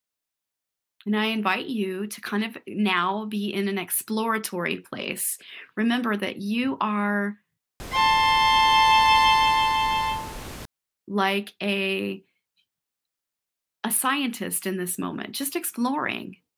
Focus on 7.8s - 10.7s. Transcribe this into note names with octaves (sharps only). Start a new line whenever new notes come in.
A5 C6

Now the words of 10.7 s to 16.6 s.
like a a scientist in this moment, just exploring.